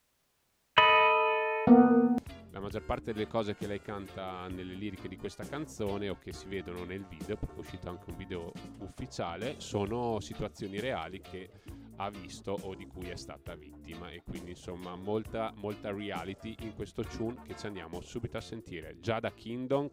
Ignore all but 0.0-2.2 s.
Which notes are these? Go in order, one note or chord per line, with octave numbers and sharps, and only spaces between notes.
A4 D#5 B5
A#3 B3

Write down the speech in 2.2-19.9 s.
la maggior parte delle cose che lei canta nelle liriche di questa canzone o che si vedono nel video, perché è uscito anche un video ufficiale, sono situazioni reali che ha visto o di cui è stata vittima e quindi insomma molta, molta reality in questo tune che ci andiamo subito a sentire. Già da Kingdom